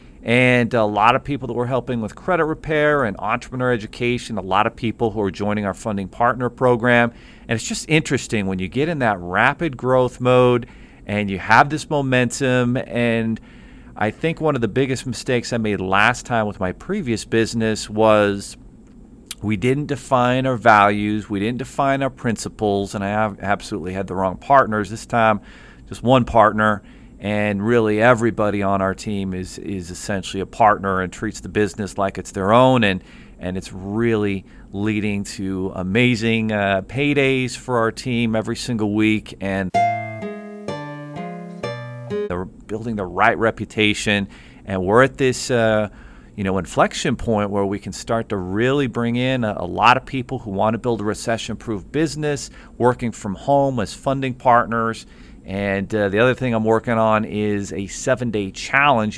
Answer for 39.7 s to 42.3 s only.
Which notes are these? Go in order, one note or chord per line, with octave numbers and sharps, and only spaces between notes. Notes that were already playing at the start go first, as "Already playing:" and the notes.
A2 F5
G#3
D3 D5
F3 G#3
B2 D5
G#3